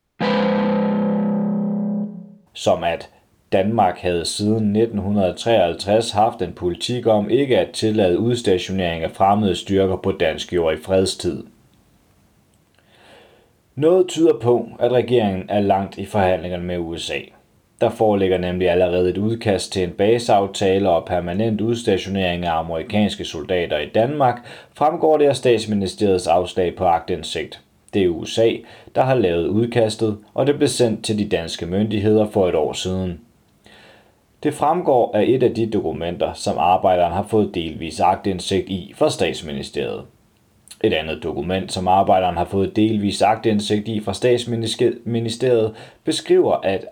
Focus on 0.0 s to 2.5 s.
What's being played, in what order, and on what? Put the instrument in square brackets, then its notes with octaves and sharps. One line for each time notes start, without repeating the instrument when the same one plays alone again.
[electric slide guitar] F3 G#3 B4 C5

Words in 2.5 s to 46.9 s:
som at Danmark havde siden 1953 haft en politik om ikke at tillade udstationering af fremmede styrker på dansk jord i fredstid. Noget tyder på, at regeringen er langt i forhandlingerne med USA. Der foreligger nemlig allerede et udkast til en baseaftale og permanent udstationering af amerikanske soldater i Danmark, fremgår det af statsministeriets afslag på agtindsigt. Det er USA, der har lavet udkastet, og det blev sendt til de danske myndigheder for et år siden. Det fremgår af et af de dokumenter, som arbejderen har fået delvis agtindsigt i fra statsministeriet. Et andet dokument, som arbejderen har fået delvis agtindsigt i fra statsministeriet, beskriver, at